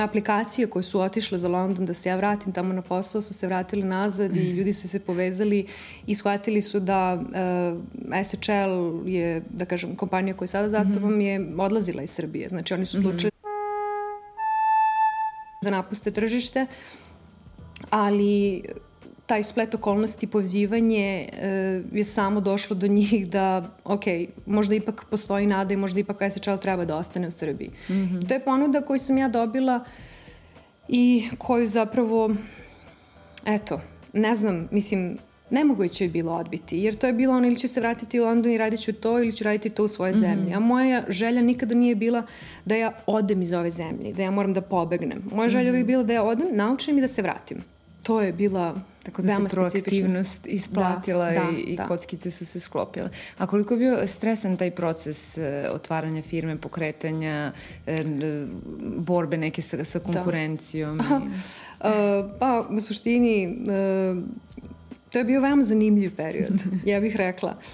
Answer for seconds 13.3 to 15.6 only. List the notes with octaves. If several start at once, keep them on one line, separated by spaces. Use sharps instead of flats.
G#4
A5